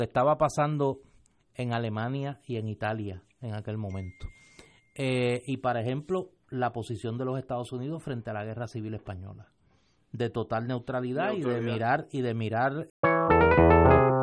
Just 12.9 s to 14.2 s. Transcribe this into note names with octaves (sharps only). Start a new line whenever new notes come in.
E3 C#5
E2 A4
A#4
B4
E2
A4
C3
G#4